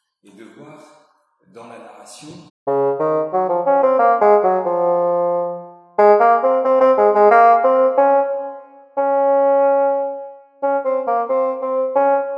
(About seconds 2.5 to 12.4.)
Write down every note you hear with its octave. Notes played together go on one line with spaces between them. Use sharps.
C#3
D#3
F#3
F3
C#4
C4
A#3
G#3
F#3
F3
G#3
A#3
C4
C4
C4
G#3
G#3
A#3
C4
C#4
C#4
C#4
C4
A#3
C4
C4
C#4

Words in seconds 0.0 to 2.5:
et de voir dans la narration